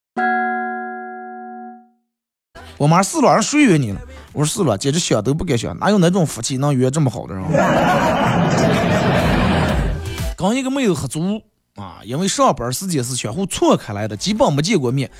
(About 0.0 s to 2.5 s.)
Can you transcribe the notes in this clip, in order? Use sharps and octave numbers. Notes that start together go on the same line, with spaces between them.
A#3 F#4 F#5 F6 G#6